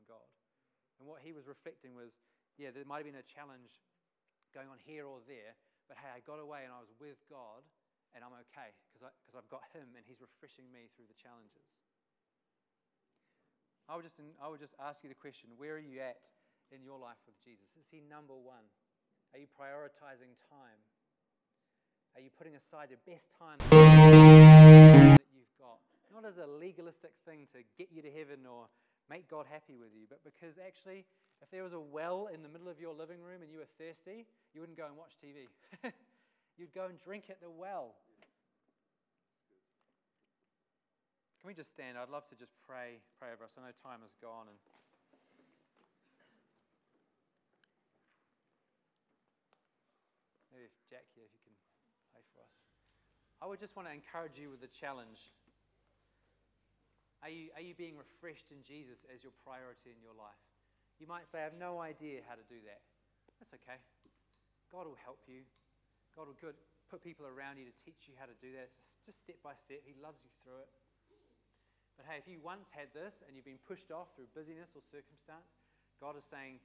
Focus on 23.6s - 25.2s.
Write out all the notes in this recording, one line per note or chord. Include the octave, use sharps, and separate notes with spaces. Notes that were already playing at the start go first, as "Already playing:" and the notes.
D#3
D#3
C#3